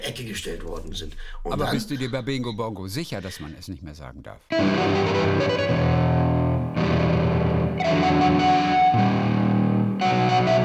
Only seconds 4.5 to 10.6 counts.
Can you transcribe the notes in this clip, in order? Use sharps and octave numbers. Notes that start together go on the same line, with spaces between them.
E4
G2 E3 G3 D4
F#4
G4
A#4
B4
C#5
B4
C#5
E2 B2
E2 B2 G3
F#5
E2 D3 F#3 E5
F#5
F#5
F#5
A#2 G3
B2 F#3 F#5
F#5
E5